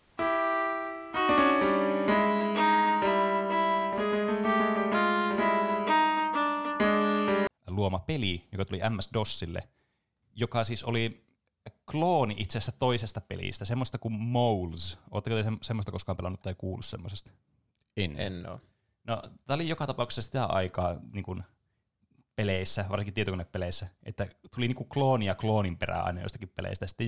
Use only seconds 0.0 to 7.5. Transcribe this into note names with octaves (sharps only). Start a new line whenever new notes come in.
E4 G4
D#4 F#4
D4
C#4
G3
G#3 E4
D#4
G3 E4
E4
G3
G#3 G#4
G#3
A3
A3 G4
G#3
G3
G#3 F4
G3
G#3 E4
D#4
D4
G#3 D4
G3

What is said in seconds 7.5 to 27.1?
luoma peli, joka tuli MS-DOSille, joka siis oli klooni itse asiassa toisesta pelistä, semmoista kuin Moles. Oletteko te sem- semmoista koskaan pelannut tai kuullut semmoisesta? En. En oo. No, tämä oli joka tapauksessa sitä aikaa niin kuin peleissä, varsinkin tietokonepeleissä, että tuli niin kuin kloonia kloonin perään aina jostakin peleistä, ja sitten